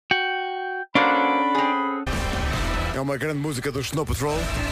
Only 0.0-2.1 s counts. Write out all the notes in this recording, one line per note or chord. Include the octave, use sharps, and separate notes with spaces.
F#4 G5
F#3 A#3 C#4 D4 A4 C5 F#5 B5
C4 G#4